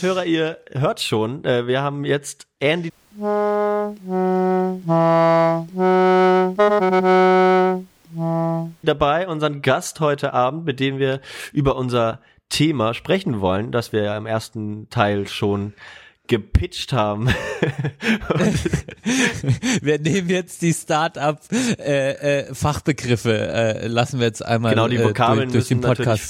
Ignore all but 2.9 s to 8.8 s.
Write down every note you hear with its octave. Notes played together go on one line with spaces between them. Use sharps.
G#3
F#3
E3
F#3
G#3
G#3
F#3
F#3
F#3
E3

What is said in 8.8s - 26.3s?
dabei, unseren Gast heute Abend, mit dem wir über unser Thema sprechen wollen, das wir ja im ersten Teil schon gepitcht haben. Wir nehmen jetzt die Start-up äh, äh, Fachbegriffe, äh, lassen wir jetzt einmal genau, die äh, Vokabeln durch, durch den Podcast